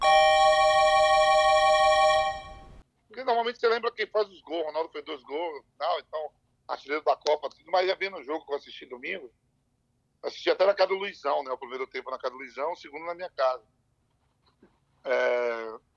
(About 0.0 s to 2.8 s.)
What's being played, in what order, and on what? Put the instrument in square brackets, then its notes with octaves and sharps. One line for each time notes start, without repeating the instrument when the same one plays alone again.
[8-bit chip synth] D#5 G5 C#6